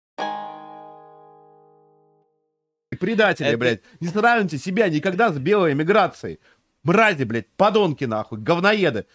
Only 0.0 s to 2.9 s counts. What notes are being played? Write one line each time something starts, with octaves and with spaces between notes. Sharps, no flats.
D#3 G#3 G#5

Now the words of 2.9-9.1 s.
и предатели, это- блядь. Не сравните себя никогда с белой эмиграцией. Мрази, блядь, подонки нахуй, говноеды.